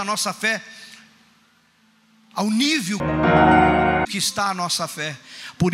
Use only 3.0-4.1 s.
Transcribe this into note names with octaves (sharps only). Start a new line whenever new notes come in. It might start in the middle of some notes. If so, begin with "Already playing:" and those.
Already playing: D#2 D#3 F#3 A#3 C5 C#5
D#5
D#2 D#3 F#3 A#3 F5
F#5
F#5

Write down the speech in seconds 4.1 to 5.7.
que está a nossa fé. Por